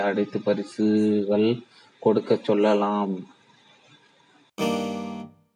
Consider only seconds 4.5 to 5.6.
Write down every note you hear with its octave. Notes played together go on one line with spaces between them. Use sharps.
G2 D#3 A#3 D4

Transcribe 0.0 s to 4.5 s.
அடைத்து பரிசுகள் கொடுக்க சொல்லலாம்.